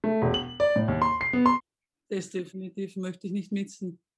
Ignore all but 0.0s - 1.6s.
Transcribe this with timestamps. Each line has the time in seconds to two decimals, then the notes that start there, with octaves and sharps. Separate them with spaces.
0.04 A3
0.22 E1
0.34 F#7
0.60 D5
0.76 A2
0.88 D#2
1.02 C6
1.21 C7
1.33 B3
1.46 C6